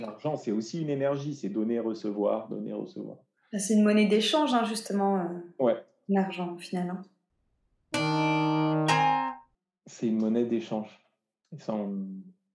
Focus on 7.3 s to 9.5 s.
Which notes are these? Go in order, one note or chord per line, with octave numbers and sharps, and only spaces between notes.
D#3 D4 D#4
C4 G#5 A#5